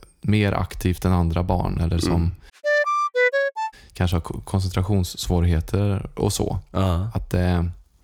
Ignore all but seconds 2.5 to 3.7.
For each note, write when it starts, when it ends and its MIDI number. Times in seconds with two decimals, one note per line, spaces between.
2.64 2.85 74
2.85 3.07 86
3.15 3.28 71
3.33 3.48 73
3.56 3.66 81